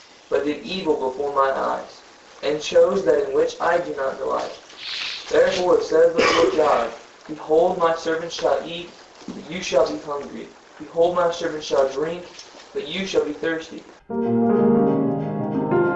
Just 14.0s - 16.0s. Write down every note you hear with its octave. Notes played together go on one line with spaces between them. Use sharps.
G3 A#3
A#2
G3 A#3
G#3
D#3 A#3
G3 C#4
C#3
D#3
G#2
D#3
C3
F3 F4